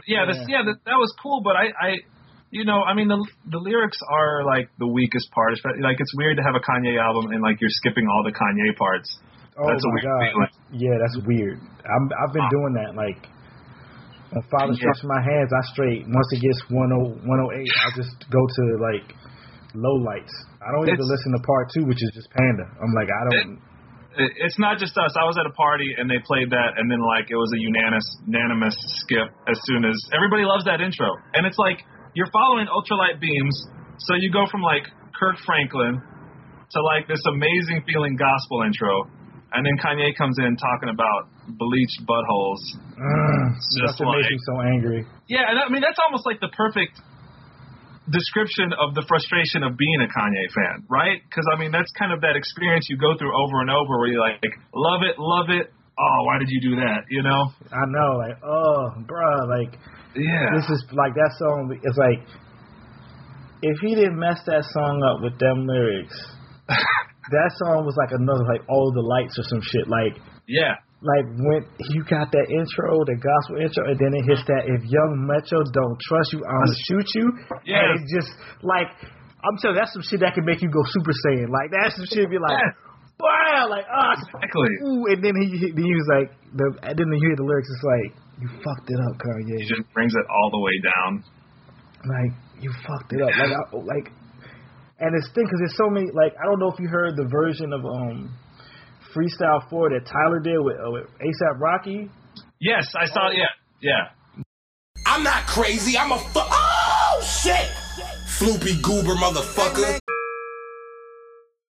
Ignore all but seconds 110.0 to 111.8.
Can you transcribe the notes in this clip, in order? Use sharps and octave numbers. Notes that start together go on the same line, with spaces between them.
A#4 D6 E6 G#6 D7 D#7